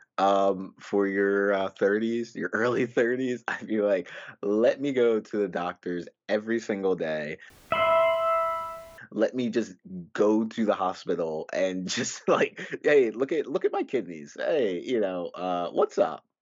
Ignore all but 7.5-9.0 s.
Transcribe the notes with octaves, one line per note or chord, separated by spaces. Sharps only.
E5 B5 C6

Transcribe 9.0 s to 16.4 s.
Let me just go to the hospital and just like, hey, look at look at my kidneys. Hey, you know, uh, what's up?